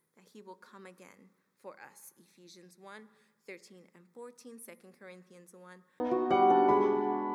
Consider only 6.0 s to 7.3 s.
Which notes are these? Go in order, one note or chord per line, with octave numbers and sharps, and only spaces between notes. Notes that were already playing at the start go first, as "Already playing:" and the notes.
Already playing: B3 D#4
F#4
G3 F#5
D4
G#3 B5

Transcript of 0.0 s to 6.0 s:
that he will come again for us. Ephesians 1 13 and 14, 2 Corinthians 1,